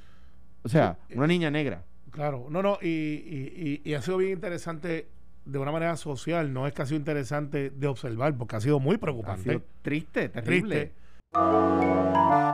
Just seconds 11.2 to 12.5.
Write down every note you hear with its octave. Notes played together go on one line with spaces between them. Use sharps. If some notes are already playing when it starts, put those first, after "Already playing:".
F#2 E3 F5 D6 D#6
A4 F#5 D6
F#5 C#7
A#5 B5 G#6
D3 D4 F5